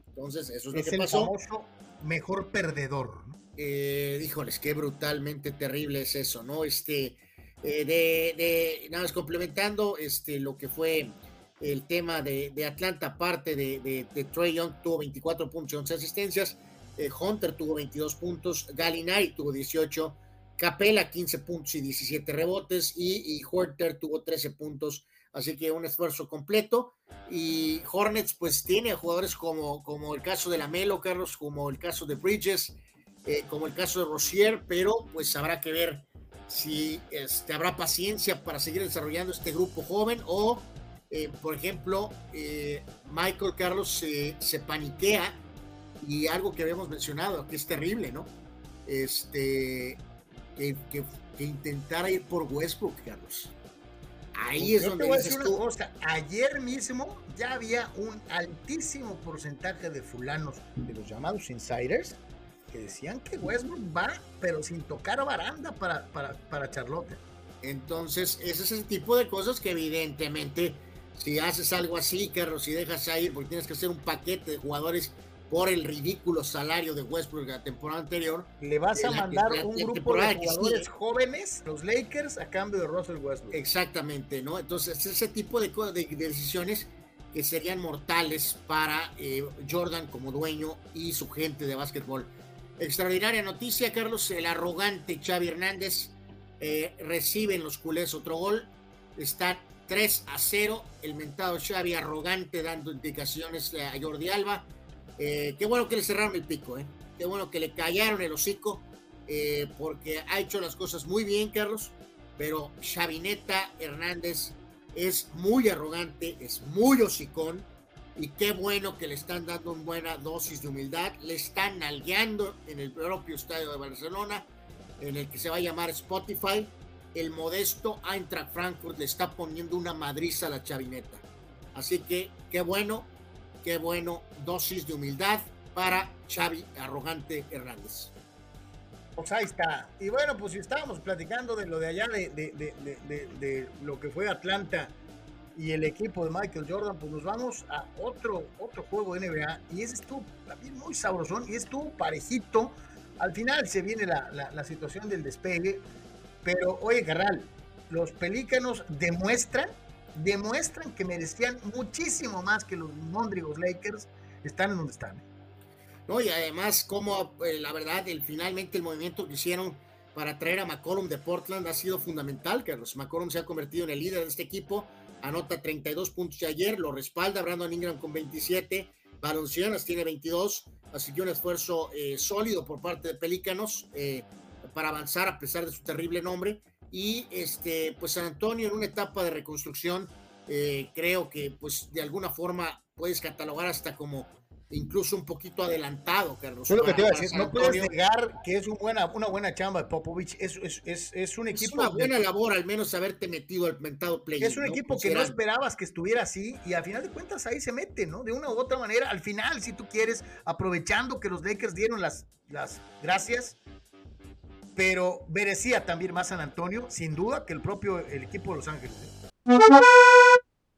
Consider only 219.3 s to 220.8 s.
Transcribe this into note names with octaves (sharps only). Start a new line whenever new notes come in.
B3
A4
C#4
B4